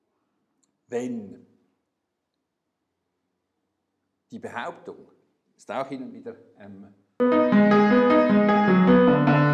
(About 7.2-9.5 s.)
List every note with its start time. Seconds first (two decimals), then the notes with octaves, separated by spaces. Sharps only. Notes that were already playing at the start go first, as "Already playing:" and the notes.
Already playing: B3
7.32 D#4
7.52 G#3
7.71 G#4
7.91 B3
8.10 D#4
8.29 G#3
8.48 G#4
8.68 F#3
8.87 B3
9.07 D3
9.27 D3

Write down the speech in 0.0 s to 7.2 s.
Wenn die Behauptung, ist auch hin und wieder ähm,